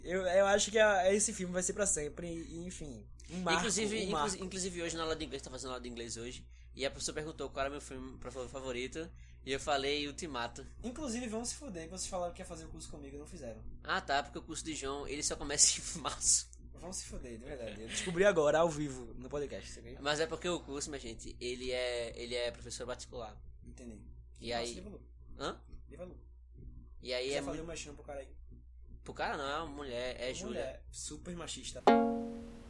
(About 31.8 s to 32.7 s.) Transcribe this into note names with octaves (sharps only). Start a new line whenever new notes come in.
A#3 C#4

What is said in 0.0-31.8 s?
Eu, eu acho que a- esse filme vai ser pra sempre, e, enfim. Um marco, inclusive, um marco. inclusive, hoje na aula de inglês, tá fazendo aula de inglês hoje, e a professora perguntou qual era meu filme favorito, e eu falei Ultimato. Inclusive, vamos se fuder que vocês falaram que ia fazer o curso comigo e não fizeram. Ah tá, porque o curso de João ele só começa em março. Vão se foder, de verdade. Eu descobri agora, ao vivo, no podcast, ok? Mas é porque o curso, minha gente, ele é, ele é professor particular. Entendi. E Nossa, aí. dê valor. Hã? Valor. E aí Quiser é fazer muito. uma chama pro cara aí. Pro cara não, é uma mulher, é Júlia. Mulher, super machista.